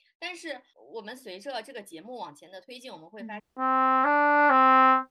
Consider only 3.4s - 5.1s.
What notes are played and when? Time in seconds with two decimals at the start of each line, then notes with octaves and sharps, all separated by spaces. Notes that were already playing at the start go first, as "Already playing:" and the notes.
3.59 C4
4.05 D4
4.50 C4